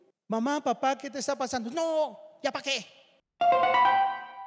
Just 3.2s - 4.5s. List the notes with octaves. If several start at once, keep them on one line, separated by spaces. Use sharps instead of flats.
F5
C5
F#5
B5
G5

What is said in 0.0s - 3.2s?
Mamá, papá, ¿qué te está pasando? No, ¿ya para qué?